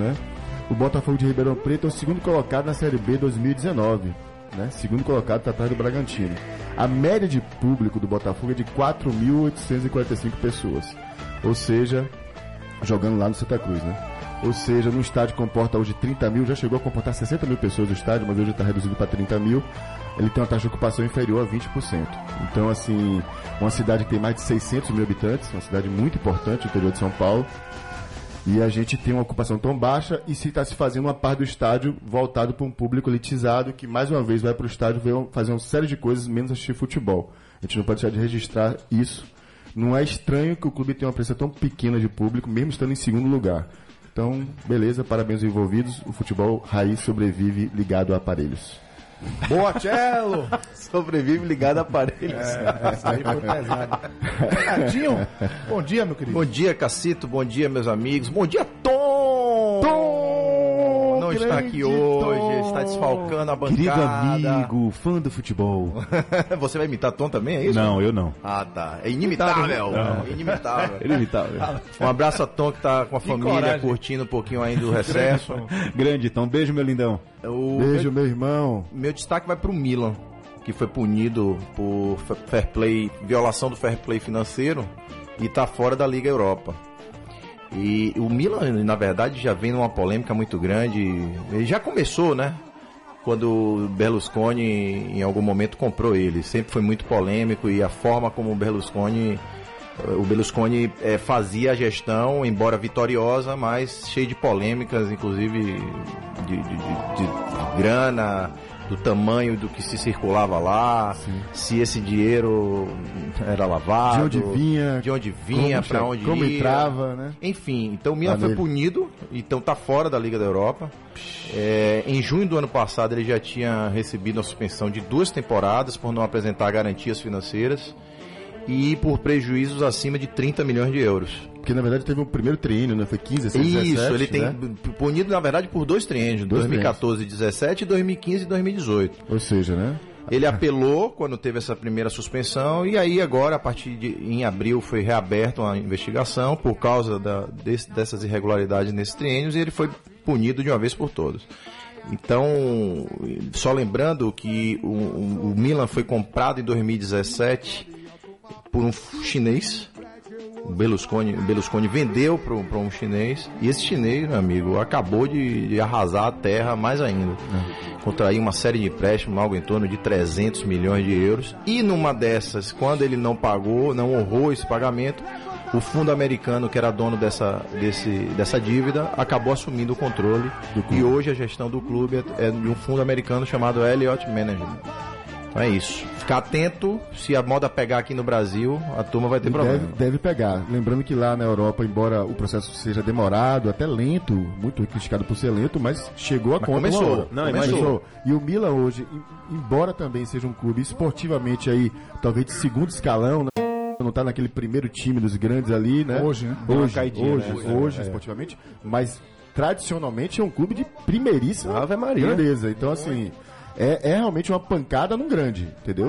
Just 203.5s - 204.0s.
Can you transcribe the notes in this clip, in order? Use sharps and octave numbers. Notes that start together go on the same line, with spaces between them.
A#3